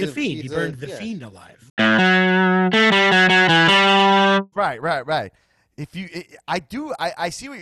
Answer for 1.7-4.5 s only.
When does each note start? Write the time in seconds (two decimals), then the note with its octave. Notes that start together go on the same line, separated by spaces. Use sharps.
1.79 A2
1.98 F#3
2.73 A3
2.92 G3
3.11 F#3
3.30 F#3
3.49 E3
3.68 G3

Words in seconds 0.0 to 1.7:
He's the fiend. He he's a- burned the yeah. fiend alive.